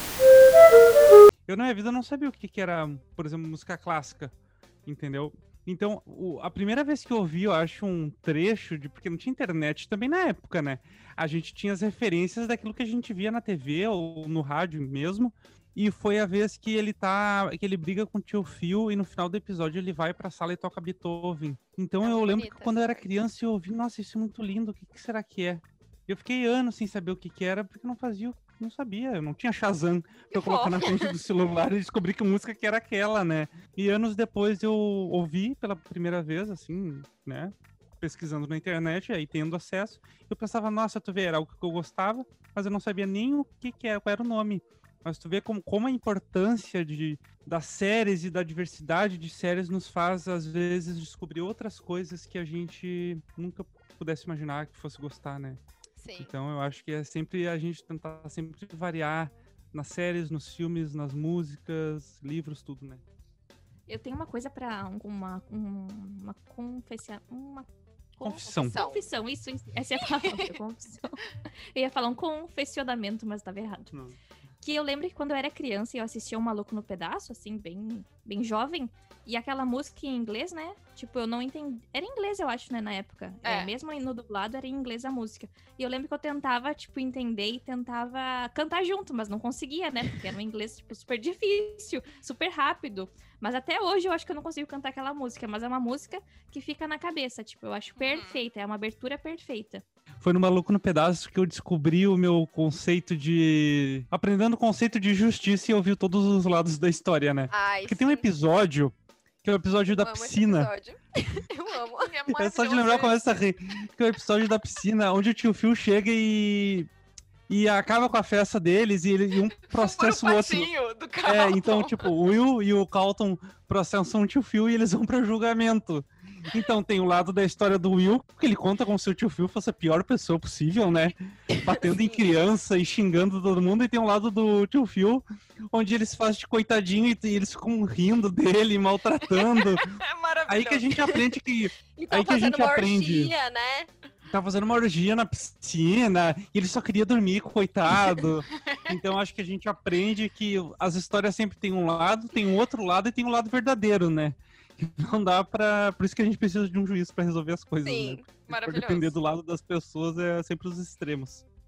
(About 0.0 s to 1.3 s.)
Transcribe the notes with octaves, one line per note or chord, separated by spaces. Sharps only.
C5
E5
A#4
D5
G#4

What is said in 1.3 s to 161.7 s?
eu na minha vida não sabia o que, que era, por exemplo, música clássica, entendeu? Então, o, a primeira vez que eu ouvi, eu acho, um trecho de. Porque não tinha internet também na época, né? A gente tinha as referências daquilo que a gente via na TV ou no rádio mesmo. E foi a vez que ele tá. que ele briga com o tio Phil e no final do episódio ele vai pra sala e toca Beethoven. Então é eu lembro bonita. que quando eu era criança eu ouvi, nossa, isso é muito lindo, o que, que será que é? Eu fiquei anos sem saber o que, que era, porque não fazia, não sabia, eu não tinha Shazam pra eu colocar na frente do celular e descobrir que música que era aquela, né? E anos depois eu ouvi pela primeira vez, assim, né? Pesquisando na internet, aí tendo acesso, eu pensava, nossa, tu vê, era algo que eu gostava, mas eu não sabia nem o que, que era, qual era o nome. Mas tu vê como, como a importância de, das séries e da diversidade de séries nos faz, às vezes, descobrir outras coisas que a gente nunca pudesse imaginar que fosse gostar, né? Sim. Então eu acho que é sempre a gente tentar sempre variar nas séries, nos filmes, nas músicas, livros, tudo, né? Eu tenho uma coisa pra um- uma, um- uma confessão. Uma Confissão. confissão, isso, essa é a palavra, confissão. Eu ia falar um confessionamento, mas tava errado. Não. Que eu lembro que quando eu era criança e eu assistia o Maluco no Pedaço, assim, bem, bem jovem, e aquela música em inglês, né? Tipo, eu não entendi. Era em inglês, eu acho, né, na época. É. É, mesmo no dublado, era em inglês a música. E eu lembro que eu tentava, tipo, entender e tentava cantar junto, mas não conseguia, né? Porque era um inglês, tipo, super difícil, super rápido. Mas até hoje eu acho que eu não consigo cantar aquela música, mas é uma música que fica na cabeça, tipo, eu acho perfeita, é uma abertura perfeita. Foi no Maluco no Pedaço que eu descobri o meu conceito de. Aprendendo o conceito de justiça e ouvir todos os lados da história, né? Ai, Porque tem um episódio, que é o episódio da amo esse piscina. episódio. Eu amo. É É só de lembrar começa a rir. Que é o episódio da piscina, onde o tio Phil chega e. E acaba com a festa deles e, ele, e um processa o outro. Do É, Carlton. então, tipo, o Will e o Carlton processam o tio Phil e eles vão pra julgamento. Então tem o lado da história do Will, que ele conta como se o tio Phil fosse a pior pessoa possível, né? Batendo em criança e xingando todo mundo. E tem um lado do tio Phil, onde eles fazem de coitadinho e, e eles ficam rindo dele, maltratando. É maravilhoso. Aí que a gente aprende que. E tão Aí que a gente uma aprende. orgia, né? Tá fazendo uma orgia na piscina e ele só queria dormir, coitado. Então acho que a gente aprende que as histórias sempre tem um lado, tem um outro lado e tem um lado verdadeiro, né? Não dá pra. Por isso que a gente precisa de um juiz pra resolver as coisas, Sim, né? Por maravilhoso. depender do lado das pessoas, é sempre os extremos.